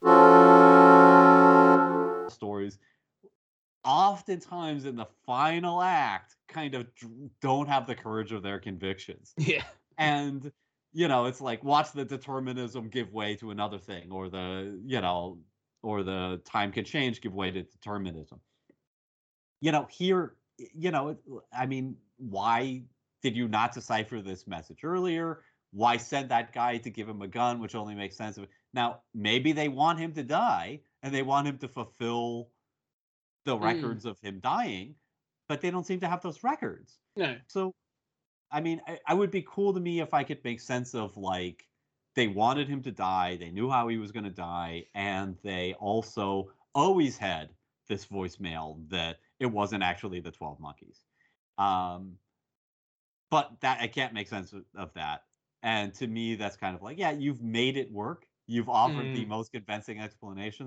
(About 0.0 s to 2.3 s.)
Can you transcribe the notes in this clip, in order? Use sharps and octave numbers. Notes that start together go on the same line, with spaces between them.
F3 C#4 F4 F#4 A4